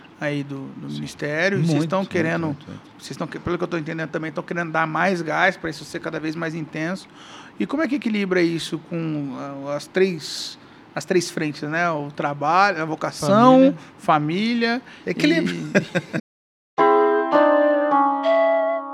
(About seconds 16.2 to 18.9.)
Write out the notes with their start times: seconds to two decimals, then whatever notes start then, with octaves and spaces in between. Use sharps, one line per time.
16.78 C4 E4 G#4 C5
17.32 D4 D#4 C5 D5
17.91 C#4
18.24 E5